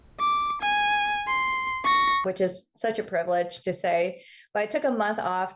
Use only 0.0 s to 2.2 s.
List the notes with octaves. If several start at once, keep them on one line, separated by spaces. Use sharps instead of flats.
D6
G#5
C6
C#6 A#6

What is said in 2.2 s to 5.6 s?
which is such a privilege to say, but I took a month off